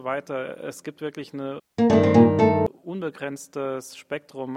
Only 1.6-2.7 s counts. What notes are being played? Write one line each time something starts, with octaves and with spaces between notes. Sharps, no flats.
A#3
G2 D#3 A3
C4
A#2 A#3
A3 A4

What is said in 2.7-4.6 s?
unbegrenztes Spektrum